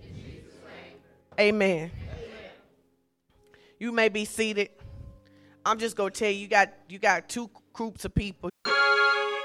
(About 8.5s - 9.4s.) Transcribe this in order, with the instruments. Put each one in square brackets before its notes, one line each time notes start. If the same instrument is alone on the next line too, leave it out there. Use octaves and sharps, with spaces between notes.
[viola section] G#4 C#5 [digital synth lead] F6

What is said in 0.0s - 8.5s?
In Jesus name. Amen. Amen. You may be seated. I'm just gonna tell you, you got you got two groups of people.